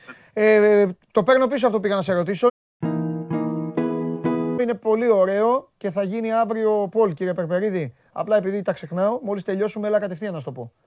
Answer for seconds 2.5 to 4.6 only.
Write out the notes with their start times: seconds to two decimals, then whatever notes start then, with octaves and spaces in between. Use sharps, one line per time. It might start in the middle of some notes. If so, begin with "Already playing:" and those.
2.83 E3 A#3 D#4
3.30 E3 A#3 D#4
3.77 E3 B3 E4 G#4 B4
4.24 E3 B3 E4 G#4 B4